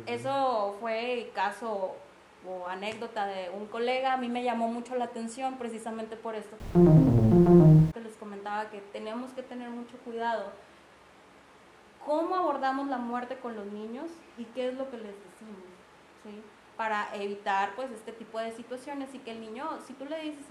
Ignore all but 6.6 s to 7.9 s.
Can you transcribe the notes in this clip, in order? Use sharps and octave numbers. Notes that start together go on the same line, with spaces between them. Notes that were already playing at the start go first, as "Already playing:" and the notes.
F3
D#3
C3
A#2
A2
F3
F3
D#3